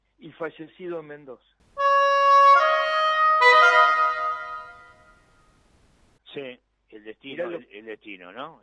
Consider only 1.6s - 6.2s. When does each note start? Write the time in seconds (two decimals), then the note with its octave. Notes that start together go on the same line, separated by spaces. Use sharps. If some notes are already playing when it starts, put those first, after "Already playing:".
1.79 C#5
2.56 F5
2.59 D#5
3.41 B4
3.52 D#5
3.62 F5
3.72 D#5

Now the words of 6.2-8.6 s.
Sí, el destino, lo- el, el destino, ¿no?